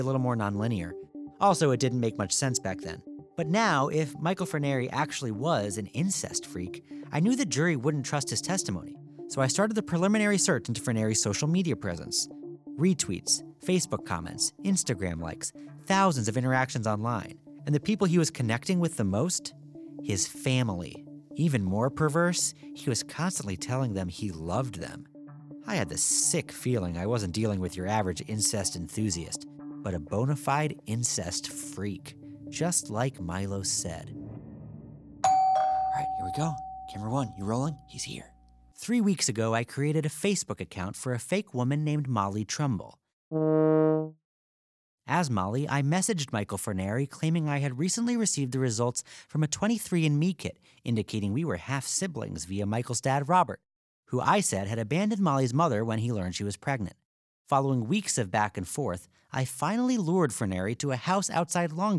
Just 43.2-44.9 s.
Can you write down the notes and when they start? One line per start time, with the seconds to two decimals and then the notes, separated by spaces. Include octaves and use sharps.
43.33 D#3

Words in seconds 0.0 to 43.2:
a little more nonlinear. Also, it didn't make much sense back then. But now, if Michael Furnari actually was an incest freak, I knew the jury wouldn't trust his testimony. So I started the preliminary search into Furnari's social media presence. Retweets, Facebook comments, Instagram likes, thousands of interactions online. And the people he was connecting with the most? His family. Even more perverse, he was constantly telling them he loved them. I had the sick feeling I wasn't dealing with your average incest enthusiast, but a bona fide incest freak, just like Milo said. All right, here we go. Camera one, you rolling? He's here. Three weeks ago, I created a Facebook account for a fake woman named Molly Trumbull.